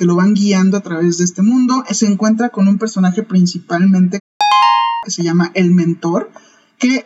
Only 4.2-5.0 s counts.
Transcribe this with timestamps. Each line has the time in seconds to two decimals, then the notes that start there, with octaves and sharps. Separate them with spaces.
4.41 G#5
4.52 C6
4.62 A#5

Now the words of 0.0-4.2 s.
que lo van guiando a través de este mundo. Se encuentra con un personaje principalmente